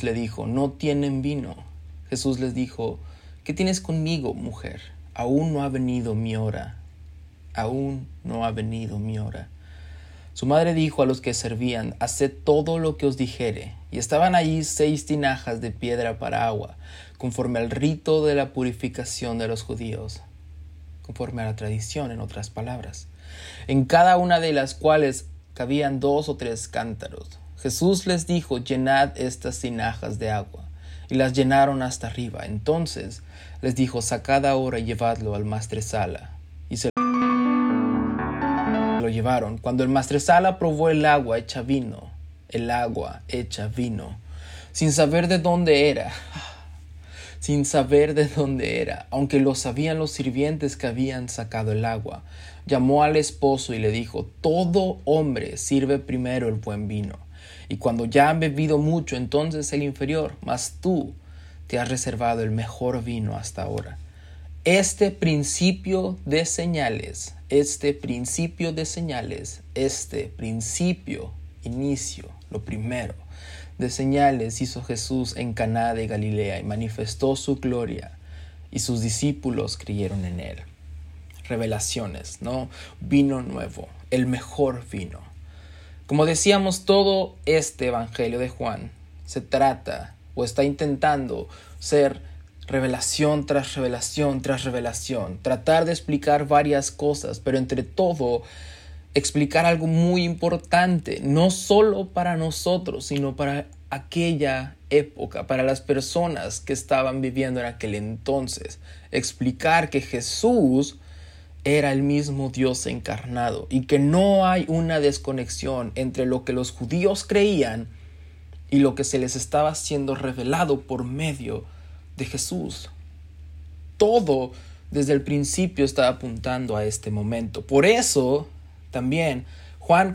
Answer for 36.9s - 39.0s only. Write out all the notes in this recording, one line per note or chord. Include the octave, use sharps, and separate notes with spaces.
B3 D6
C#6
B3
C#6
D4
A2
D2
D2
C#4 A5
F#5
A3
E5